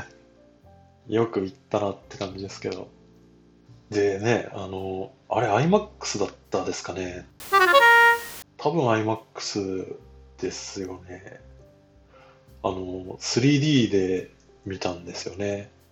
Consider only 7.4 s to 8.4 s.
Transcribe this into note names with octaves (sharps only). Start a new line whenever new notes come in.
G4
F#4
F4
C#5
A#4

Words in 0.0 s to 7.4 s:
よく行ったなって感じですけど。でね、あの、あれ IMAX だったですかね。